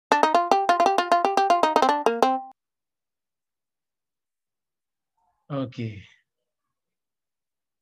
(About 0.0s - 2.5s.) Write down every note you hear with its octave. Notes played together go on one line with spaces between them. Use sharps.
D4
D#4
F4
G4
F4
F4
G4
F4
F4
G4
G4
F4
D#4
D#4
C4
D4
A#3
C4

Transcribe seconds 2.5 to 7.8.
Okey.